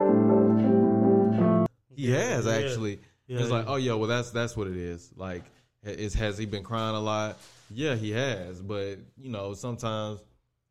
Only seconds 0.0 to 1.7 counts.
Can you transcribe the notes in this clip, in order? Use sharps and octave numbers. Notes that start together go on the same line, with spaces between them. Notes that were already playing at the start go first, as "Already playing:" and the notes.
Already playing: G3 D4 A4 C5
A2
G3 D4 A4 C5
A2
G3 C4
A2
G3 C4
A2
F3 A3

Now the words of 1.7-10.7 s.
he has yeah. actually. Yeah, it's like, oh yeah, well that's that's what it is. Like, is has he been crying a lot? Yeah, he has. But you know, sometimes,